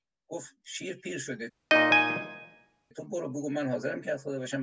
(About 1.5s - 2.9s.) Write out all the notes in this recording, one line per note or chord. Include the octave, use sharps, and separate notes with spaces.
A#2 A#3 D#4 D#5
G#5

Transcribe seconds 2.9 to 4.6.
تو برو بگو من حاضرم که خدا باشم.